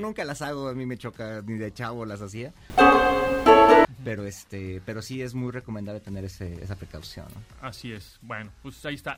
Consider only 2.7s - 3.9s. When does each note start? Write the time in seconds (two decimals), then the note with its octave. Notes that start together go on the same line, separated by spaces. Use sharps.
2.78 C#4 G#4 C5 F#5
2.92 C5
3.46 E4 A4 C#5
3.69 D4 E4 A#4 B4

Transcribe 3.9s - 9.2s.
Pero este pero sí es muy recomendable tener ese, esa precaución. ¿no? Así es. Bueno, pues ahí está.